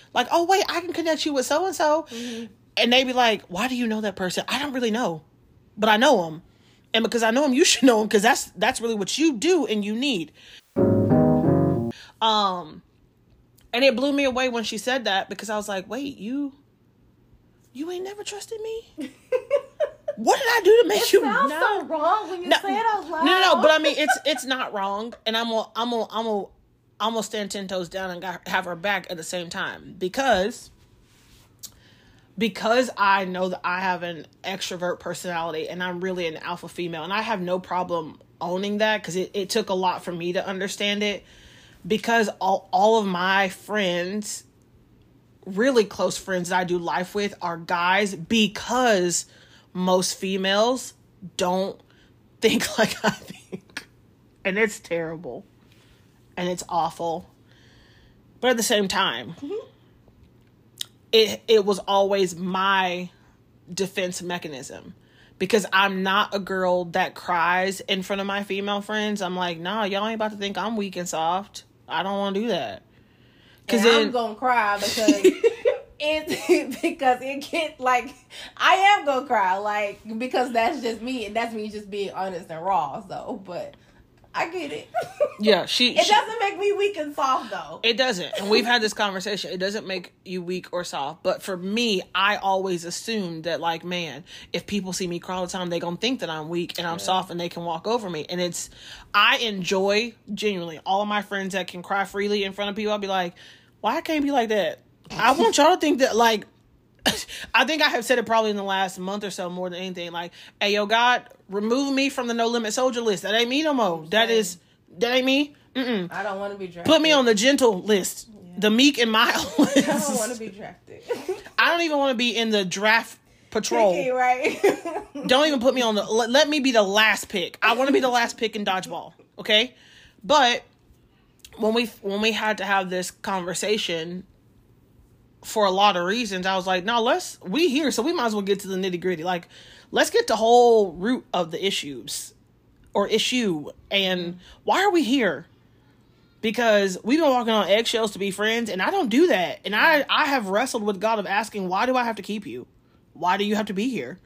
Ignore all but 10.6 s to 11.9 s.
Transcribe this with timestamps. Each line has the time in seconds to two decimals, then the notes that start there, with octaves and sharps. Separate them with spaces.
10.76 A#1 G#2 F#3 C#4
11.10 E2 D#3 G#3 B3 D#4
11.43 F#2 C#3 E3
11.75 A#2